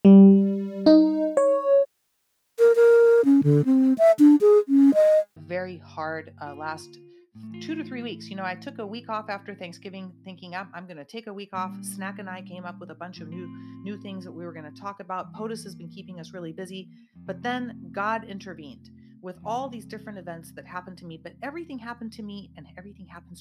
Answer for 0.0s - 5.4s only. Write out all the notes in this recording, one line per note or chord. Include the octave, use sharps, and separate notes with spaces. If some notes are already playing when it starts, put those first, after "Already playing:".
G3
D#4
C#5
A#4
A#4
C#4
D3
C4
E5
D4
G#4
C#4
D#5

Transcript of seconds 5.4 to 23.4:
very hard uh, last two to three weeks. You know, I took a week off after Thanksgiving, thinking I'm, I'm going to take a week off. Snack and I came up with a bunch of new new things that we were going to talk about. POTUS has been keeping us really busy, but then God intervened with all these different events that happened to me, but everything happened to me and everything happens